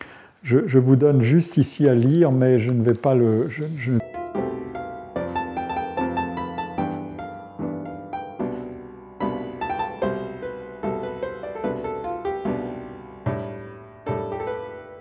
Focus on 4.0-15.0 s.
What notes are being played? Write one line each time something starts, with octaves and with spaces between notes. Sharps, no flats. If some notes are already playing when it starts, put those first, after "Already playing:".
Already playing: B2 E5
F4
C2 B2 A3 C4 G4
F5
F2 C3 F3 C4 D5
A5
G5
A5
G5
F2 C3 F3 C4 A5
A5
B5
A5
G2 E3 B3 D4 G5
F5
G2 E3 B3 D4
F5
G5
C2 B2 B3 D4
C2 B2 B3 D4 B5
A5
G5
A5
C2 B2 G3 C5
B4
C2 B2 G3 A4
B4
C5
D5
A4
C2 B2 B3 D4 B4
A4
F4
G4
C2 B2 B3 D4
A2 G3 D4
A2 G3 D4 A4
G4
A4
B4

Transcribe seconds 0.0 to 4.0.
Je, vous donne juste ici à lire, mais je ne vais pas le, je, vais